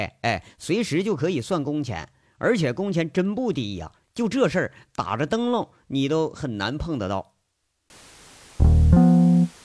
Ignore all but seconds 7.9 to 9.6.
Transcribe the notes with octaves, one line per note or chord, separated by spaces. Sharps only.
D#1 D#2
F3 B3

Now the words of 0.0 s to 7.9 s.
哎，随时就可以算工钱，而且工钱真不低呀！就这事儿，打着灯笼你都很难碰得到。